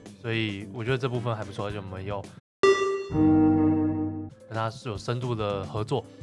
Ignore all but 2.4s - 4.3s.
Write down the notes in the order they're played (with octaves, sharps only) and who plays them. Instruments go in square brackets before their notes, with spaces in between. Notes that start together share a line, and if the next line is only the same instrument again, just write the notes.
[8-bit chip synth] G4
[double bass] G1 D#3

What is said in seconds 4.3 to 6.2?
跟他是有深度的合作。